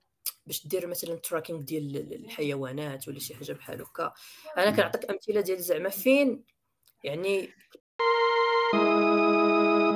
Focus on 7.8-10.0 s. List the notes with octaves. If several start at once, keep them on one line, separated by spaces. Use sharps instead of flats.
A#4 C6
G#3 E4 D#6